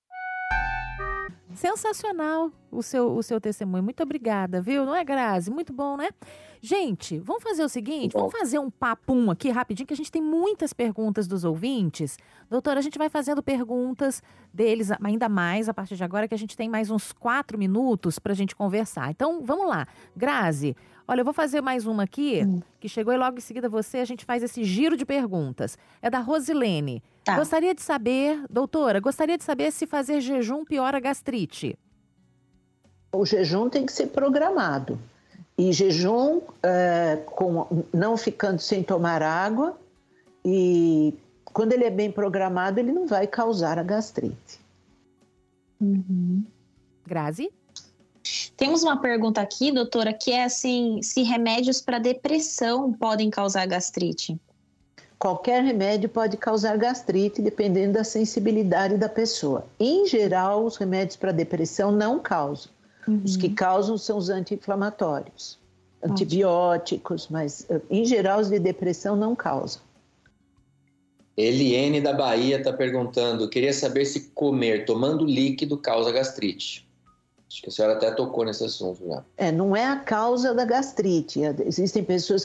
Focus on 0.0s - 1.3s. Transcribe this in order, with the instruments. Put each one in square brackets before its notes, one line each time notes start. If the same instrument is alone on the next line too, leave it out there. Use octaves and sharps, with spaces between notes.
[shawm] F#5
[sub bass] E1 [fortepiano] G5 [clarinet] A5
[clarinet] G4 [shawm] D#5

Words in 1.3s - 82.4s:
Sensacional o seu, o seu testemunho. Muito obrigada, viu? Não é, Grazi? Muito bom, né? Gente, vamos fazer o seguinte: vamos fazer um papum aqui rapidinho, que a gente tem muitas perguntas dos ouvintes. Doutora, a gente vai fazendo perguntas deles ainda mais a partir de agora, que a gente tem mais uns quatro minutos para a gente conversar. Então, vamos lá. Grazi, olha, eu vou fazer mais uma aqui, hum. que chegou e logo em seguida você, a gente faz esse giro de perguntas. É da Rosilene. Tá. Gostaria de saber, doutora, gostaria de saber se fazer jejum piora a gastrite. O jejum tem que ser programado. E jejum é, com, não ficando sem tomar água e quando ele é bem programado, ele não vai causar a gastrite. Uhum. Grazi? Temos uma pergunta aqui, doutora, que é assim: se remédios para depressão podem causar gastrite? Qualquer remédio pode causar gastrite, dependendo da sensibilidade da pessoa. Em geral, os remédios para depressão não causam. Uhum. Os que causam são os anti-inflamatórios, antibióticos, mas eh, em geral os de depressão não causam. Eliene da Bahia está perguntando: queria saber se comer tomando líquido causa gastrite. Acho que a senhora até tocou nesse assunto já. É, não é a causa da gastrite. Existem pessoas